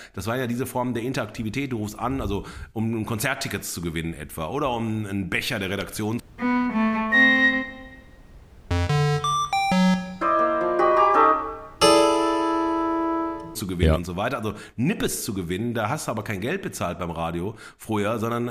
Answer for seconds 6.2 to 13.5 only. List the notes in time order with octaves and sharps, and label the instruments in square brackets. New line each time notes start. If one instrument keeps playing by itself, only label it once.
[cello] B3
A3
[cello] C4 [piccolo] A#6
[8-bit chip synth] F2
D3
D6
G5
F#3
[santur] E4 C5 D5 D#5
A#3
F3
F#4 G4 D#5 B5
G4 A#5 D6
C#4 D#4 A4 F#5
[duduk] E4 [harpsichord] G#4 A4 D5